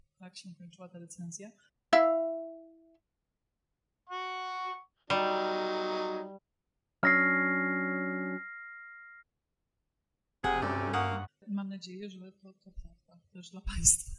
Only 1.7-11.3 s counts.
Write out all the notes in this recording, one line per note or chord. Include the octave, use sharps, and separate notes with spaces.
E4 E5 F5
F#5 C#6
F#3 G3 D#4
F#3 C#4 D4 F6 A#6 C7
F1 C3 G#4 F#5
D2 G2 A3 C#4 D5
A#3 F#5 C#6 D#6